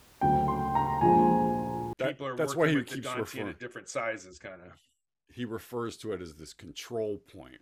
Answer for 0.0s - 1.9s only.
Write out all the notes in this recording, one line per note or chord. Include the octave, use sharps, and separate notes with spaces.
D2 C#3 F#3 G5
C6
A#5
A#1 A#2 F3 G#3 G#5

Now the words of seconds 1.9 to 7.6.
That- people are that's working why with the Dantian referring- at different sizes, kind of. He refers to it as this control point,